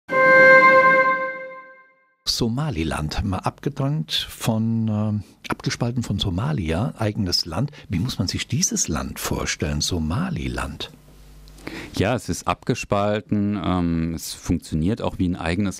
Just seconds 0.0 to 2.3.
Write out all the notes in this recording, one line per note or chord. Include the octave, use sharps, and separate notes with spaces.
C5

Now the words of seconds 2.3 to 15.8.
Somaliland, mal abgetrennt von, äh, abgespalten von Somalia, eigenes Land. Wie muss man sich dieses Land vorstellen, Somaliland? Ja, es ist abgespalten. Ähm, es funktioniert auch wie ein eigenes